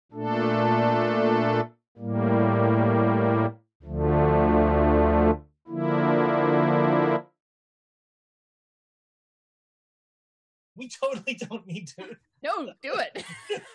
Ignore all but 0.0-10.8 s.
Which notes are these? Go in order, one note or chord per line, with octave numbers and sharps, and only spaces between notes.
A#2 A3 D4 A4
A2 G3 A#3
D2 D3 F3 A3
D3 F3 A#3 E4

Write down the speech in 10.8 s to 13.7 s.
We totally don't need to No, do it.